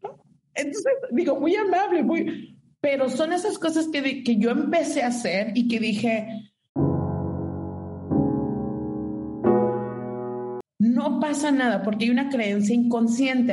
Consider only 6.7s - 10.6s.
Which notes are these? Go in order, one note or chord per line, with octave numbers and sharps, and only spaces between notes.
F#1 E2 C#3
E1 D#2 C#3 G#3 C#4
B2 G#3 B3 F#4